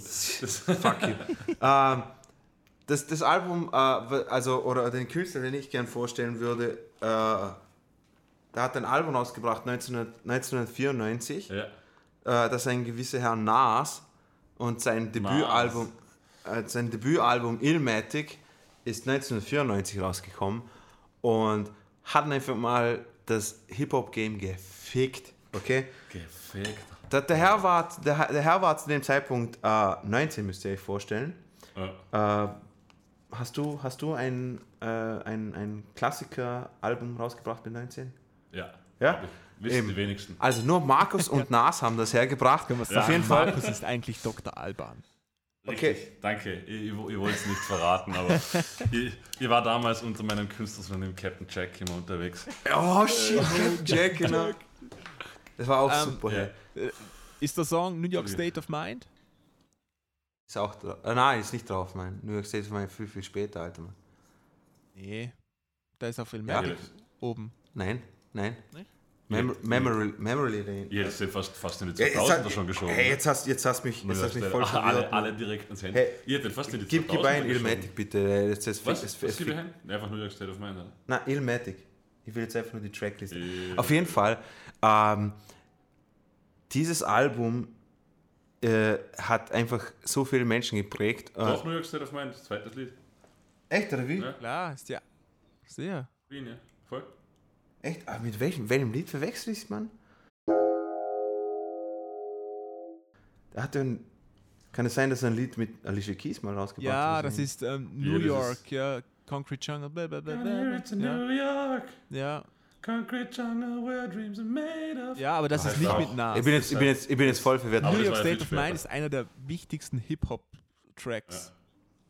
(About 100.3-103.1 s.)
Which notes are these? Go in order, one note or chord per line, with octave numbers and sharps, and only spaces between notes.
E4 G#4 C5 D#5 F5 F#5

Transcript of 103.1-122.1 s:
Der hat ein. Kann es sein, dass er ein Lied mit Alicia Keys mal rausgebracht Ja, hat? das ist ähm, Ja, New das York, ist- ja. Concrete Jungle, bla bla bla Come bla. here to Ja, New York, ja. concrete jungle where dreams are made of. ja, aber das ist Heißt nicht auch. mit Nas. Ich bin, jetzt, ich, bin jetzt, ich bin jetzt voll verwirrt. New York ja State of Mind ist einer der wichtigsten Hip-Hop-Tracks.